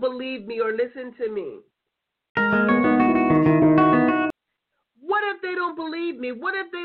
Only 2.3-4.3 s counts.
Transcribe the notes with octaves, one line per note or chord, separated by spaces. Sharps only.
G#3 A#4
G#3 A#3
B3 C#5
B3 D#4
F#4
E4
F#4
D#3 D#4
D#3 E4
D#3 D#4
F#4
B3
F#4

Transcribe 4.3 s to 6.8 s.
What if they don't believe me? What if they